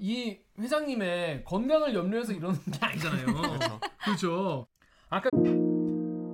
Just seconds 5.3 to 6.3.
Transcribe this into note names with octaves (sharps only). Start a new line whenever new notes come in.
F3 A#3 D#4